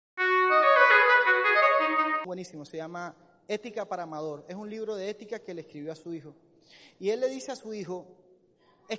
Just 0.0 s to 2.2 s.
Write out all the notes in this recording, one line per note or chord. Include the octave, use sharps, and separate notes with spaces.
F#4
D#5
C#5
B4
G#4
B4
F#4
G#4
D#5
C#5
D#4
D#4